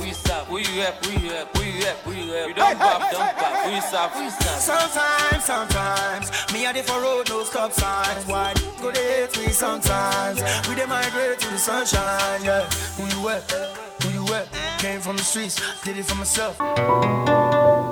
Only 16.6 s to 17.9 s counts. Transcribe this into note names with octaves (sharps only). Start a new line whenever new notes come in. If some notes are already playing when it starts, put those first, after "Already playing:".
Already playing: D4 C#6
B2
B5
G#3
D4 D5
D4
D5